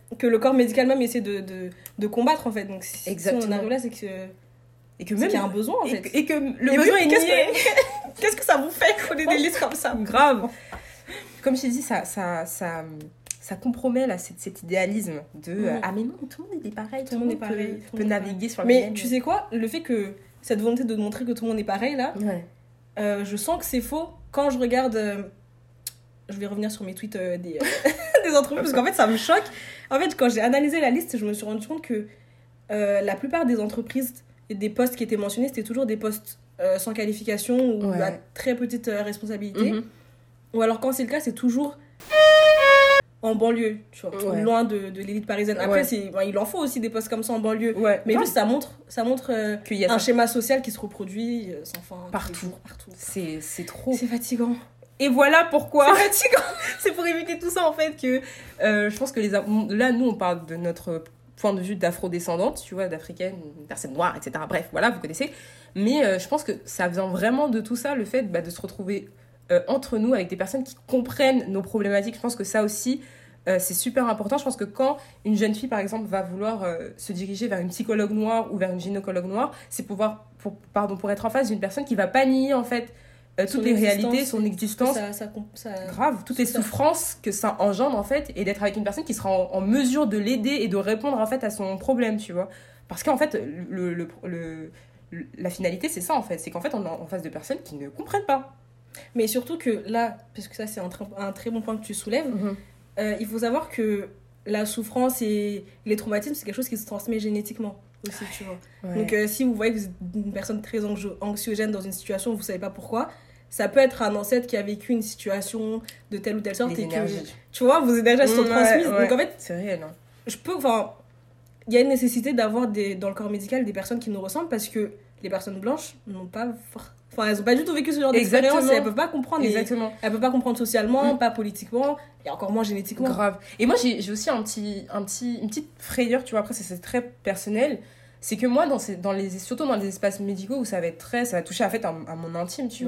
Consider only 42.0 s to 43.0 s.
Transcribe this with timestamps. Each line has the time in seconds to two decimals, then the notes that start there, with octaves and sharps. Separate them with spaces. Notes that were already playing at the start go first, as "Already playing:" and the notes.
42.12 D#5
42.60 C#5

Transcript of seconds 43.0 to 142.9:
en banlieue, tu vois, Ouais. loin de, de l'élite parisienne. Après, Ouais. c'est, bon, il en faut aussi des postes comme ça en banlieue. Ouais. Mais juste, ça montre, ça montre euh, qu'il y a un ça. schéma social qui se reproduit euh, sans fin. Partout. jours, partout. C'est, c'est trop. C'est fatigant. Et voilà pourquoi. C'est fatigant. c'est pour éviter tout ça en fait que euh, je pense que les là nous on parle de notre point de vue d'afro-descendante, tu vois, d'africaine, personne noire, etc. Bref, voilà, vous connaissez. Mais je pense que ça vient vraiment de tout ça, le fait bah, de se retrouver euh, entre nous avec des personnes qui comprennent nos problématiques. Je pense que ça aussi, euh, c'est super important. Je pense que quand une jeune fille, par exemple, va vouloir euh, se diriger vers une psychologue noire ou vers une gynécologue noire, c'est pour, pardon, pour être en face d'une personne qui va pas nier en fait euh, toutes les réalités, son existence. Ça, ça, ça- grave toutes les souffrances que ça engendre en fait et d'être avec une personne qui sera en, en mesure de l'aider et de répondre en fait à son problème tu vois. Parce qu'en fait le- le- la finalité c'est ça en fait. C'est qu'en fait on est en face de personnes qui ne comprennent pas Mais surtout que là, parce que ça, c'est un, très- un très bon point que tu soulèves, euh, il faut savoir que la souffrance et les traumatismes, c'est quelque chose qui se transmet génétiquement aussi, tu vois. Ouais. Donc, euh, si vous voyez que vous êtes une personne très anxio- anxiogène dans une situation vous savez pas pourquoi, ça peut être un ancêtre qui a vécu une situation de telle ou telle sorte Les et que, énergies. tu vois, vos énergies sont Ouais, transmises. ouais. Donc en fait, C'est réel, hein. je peux, enfin, il y a une nécessité d'avoir des, dans le corps médical des personnes qui nous ressemblent parce que les personnes blanches n'ont pas, enfin, elles ont pas du tout vécu ce genre d'expérience et elles peuvent pas comprendre. Exactement. elles peuvent pas comprendre socialement, Mm. pas politiquement et encore moins génétiquement. Grave. Et moi, j'ai aussi un petit, un petit, une petite frayeur, tu vois. Après, c'est- très personnel. C'est que moi, dans ces, dans les, surtout dans les espaces médicaux où ça va être très, ça va toucher en fait à, à mon intime, tu Mm.